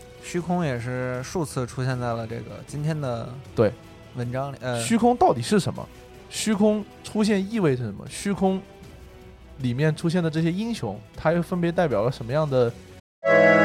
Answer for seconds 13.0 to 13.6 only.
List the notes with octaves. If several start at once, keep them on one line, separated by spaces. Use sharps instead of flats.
G#2 E3 G#3 C#5 E5